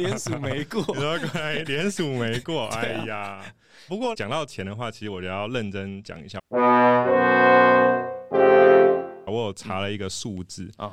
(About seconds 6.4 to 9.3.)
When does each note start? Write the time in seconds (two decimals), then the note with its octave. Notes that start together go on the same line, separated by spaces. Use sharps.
6.53 B2
7.05 F#2 B2 F#4 C5
8.32 F2 C#3 F3 A3 G4